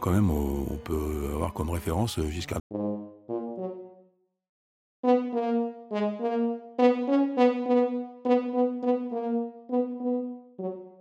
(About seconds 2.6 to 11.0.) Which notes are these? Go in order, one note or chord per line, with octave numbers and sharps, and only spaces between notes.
G#2
A#2
F#3
B3
A#3
G#3
A#3
B3
C#4
B3
B3
B3
B3
B3
A#3
B3
B3
F#3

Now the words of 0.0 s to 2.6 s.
quand même on peut avoir comme référence Giscard